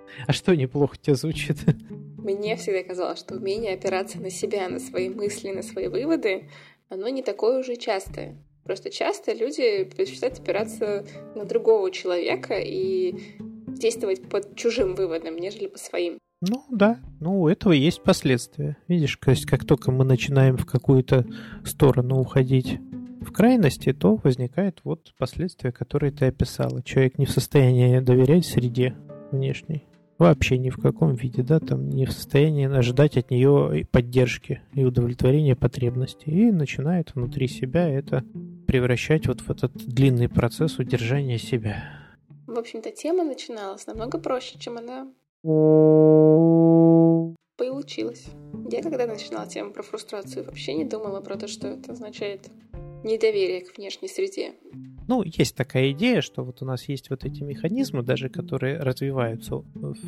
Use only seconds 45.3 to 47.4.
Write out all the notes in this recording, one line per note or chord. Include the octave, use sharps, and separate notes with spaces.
D#3
E3